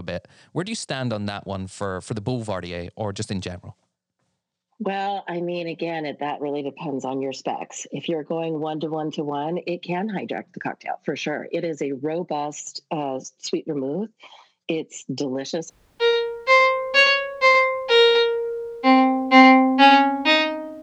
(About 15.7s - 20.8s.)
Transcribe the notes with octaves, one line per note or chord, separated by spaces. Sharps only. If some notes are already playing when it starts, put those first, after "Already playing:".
A#4
C5
C#5
C5
A#4
C4
C4
C#4
D#4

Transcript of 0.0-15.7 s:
a bit. Where do you stand on that one for for the Boulevardier or just in general? Well, I mean, again, it, that really depends on your specs. If you're going one to one to one, it can hijack the cocktail for sure. It is a robust uh, sweet vermouth. It's delicious.